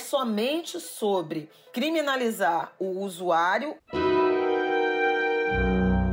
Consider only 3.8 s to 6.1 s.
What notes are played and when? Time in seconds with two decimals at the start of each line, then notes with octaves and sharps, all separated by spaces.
3.93 D#4 F#4 B4 E5 B5
4.28 A#4 G5
5.49 B1 F#2